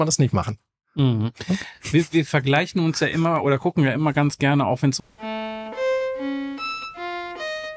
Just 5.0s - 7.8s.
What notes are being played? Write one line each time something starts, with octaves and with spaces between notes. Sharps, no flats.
A3
C5
C#4
E6
F4
D#5